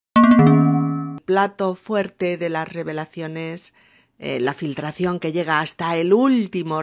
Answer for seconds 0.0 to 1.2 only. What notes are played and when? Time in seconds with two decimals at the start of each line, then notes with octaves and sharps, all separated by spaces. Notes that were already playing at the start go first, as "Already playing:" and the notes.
0.16 A#3
0.24 B3
0.31 A#3
0.39 D#3
0.47 C#4